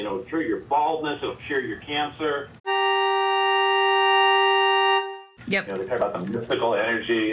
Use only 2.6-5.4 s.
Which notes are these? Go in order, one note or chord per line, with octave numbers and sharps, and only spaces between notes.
G4 A#5